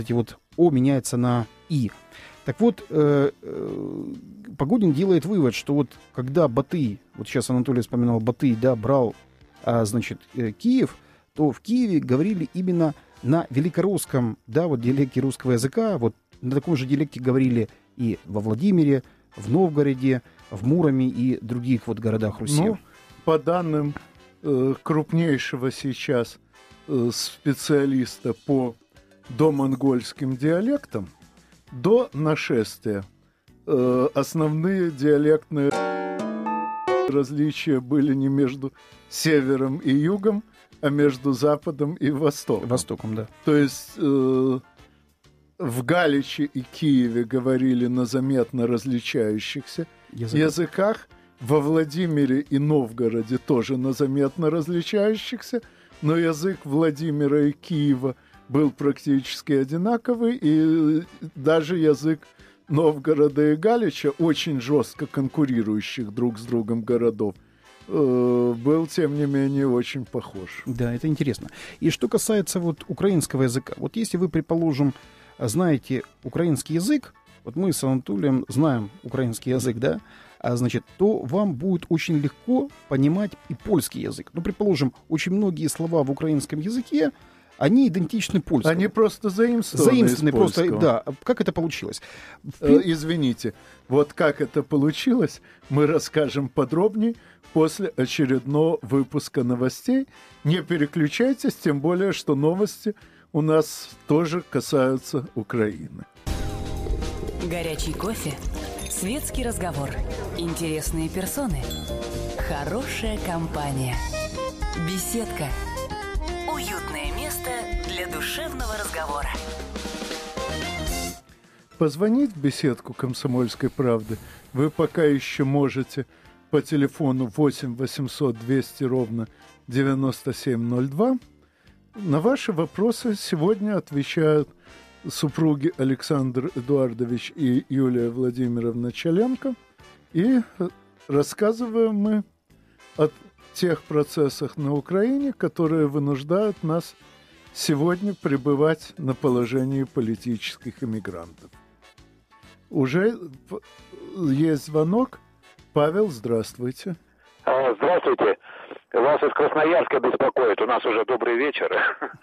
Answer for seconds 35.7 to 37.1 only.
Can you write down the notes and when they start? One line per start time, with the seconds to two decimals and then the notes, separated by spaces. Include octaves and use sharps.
35.71 F#3 C#4 D4 A#4 G5 F6
36.19 E3 A3 D#4
36.46 A5 D#6
36.88 F4 F#4 C5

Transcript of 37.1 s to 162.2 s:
различия были не между севером и югом, а между Западом и Востоком. Востоком, да. То есть э, в Галиче и Киеве говорили на заметно различающихся Язык. языках, во Владимире и Новгороде тоже на заметно различающихся, но язык Владимира и Киева был практически одинаковый, и даже язык Новгорода и Галича, очень жестко конкурирующих друг с другом городов, Э, был, тем не менее, очень похож. Да, это интересно. И что касается вот украинского языка, вот если вы, предположим, знаете украинский язык, вот мы с Анатолием знаем украинский язык, да, а, значит, то вам будет очень легко понимать и польский язык. Ну, предположим, очень многие слова в украинском языке, они идентичны польскому. Они просто заимствованы Заимствованы просто, да. Как это получилось? Э, извините, вот как это получилось, мы расскажем подробнее после очередного выпуска новостей. Не переключайтесь, тем более, что новости у нас тоже касаются Украины. Горячий кофе, светский разговор, интересные персоны, хорошая компания, беседка, для душевного разговора. Позвонить в беседку «Комсомольской правды» вы пока еще можете– по телефону 8 800 200 ровно 9702. На ваши вопросы сегодня отвечают супруги Александр Эдуардович и Юлия Владимировна Чаленко. И рассказываем мы о тех процессах на Украине, которые вынуждают нас сегодня пребывать на положении политических иммигрантов. Уже есть звонок– Павел, здравствуйте. А, здравствуйте. вас из Красноярска беспокоит. У нас уже добрый вечер.